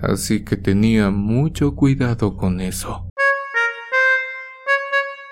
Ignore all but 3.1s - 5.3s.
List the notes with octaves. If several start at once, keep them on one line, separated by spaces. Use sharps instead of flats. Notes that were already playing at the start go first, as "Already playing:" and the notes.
C#5
A#4
C5
C#5
C#5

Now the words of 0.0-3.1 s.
así que tenía mucho cuidado con eso.